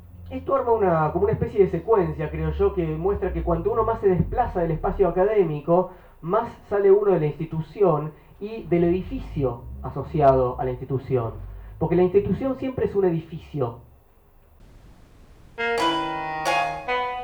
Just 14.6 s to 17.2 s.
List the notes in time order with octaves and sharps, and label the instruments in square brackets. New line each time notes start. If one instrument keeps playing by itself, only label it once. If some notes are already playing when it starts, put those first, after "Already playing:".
[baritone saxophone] A#3
[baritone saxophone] D#3 [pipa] C#4 E4 B4
[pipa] C#5 F5 G#5
[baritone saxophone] B3